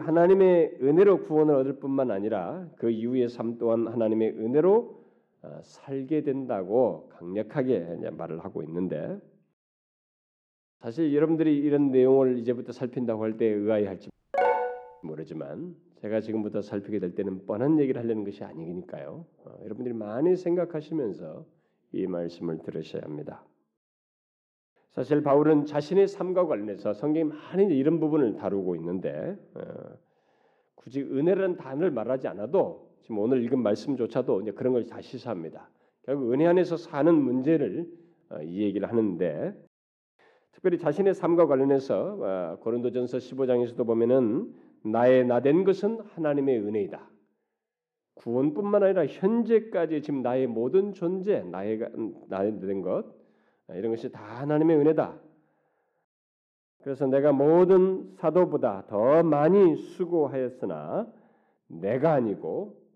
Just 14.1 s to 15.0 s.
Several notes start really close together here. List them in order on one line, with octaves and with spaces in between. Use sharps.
C#5 F#5 B4 A5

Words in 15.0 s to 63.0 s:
모르지만 제가 지금부터 살피게 될 때는 뻔한 얘기를 하려는 것이 아니니까요. 어, 여러분들이 많이 생각하시면서 이 말씀을 들으셔야 합니다. 사실 바울은 자신의 삶과 관련해서 성경이 많이 이런 부분을 다루고 있는데 어, 굳이 은혜라는 단어를 말하지 않아도 지금 오늘 읽은 말씀조차도 이제 그런 걸다 시사합니다. 결국 은혜 안에서 사는 문제를 어, 이 얘기를 하는데 특별히 자신의 삶과 관련해서 어, 고린도전서 15장에서도 보면은 나의 나된 것은 하나님의 은혜이다. 구원뿐만 아니라 현재까지 지금 나의 모든 존재, 나의 나의 된것 이런 것이 다 하나님의 은혜다. 그래서 내가 모든 사도보다 더 많이 수고하였으나 내가 아니고